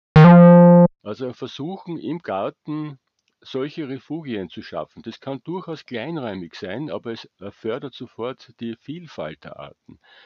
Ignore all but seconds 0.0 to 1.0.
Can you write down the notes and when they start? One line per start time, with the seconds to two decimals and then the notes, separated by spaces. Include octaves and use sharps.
0.16 D#3
0.24 F3